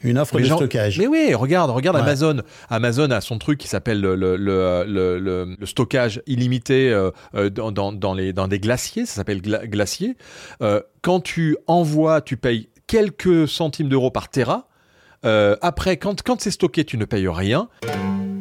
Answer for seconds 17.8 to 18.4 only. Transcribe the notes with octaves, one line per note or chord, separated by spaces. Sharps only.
A#2
D3
G2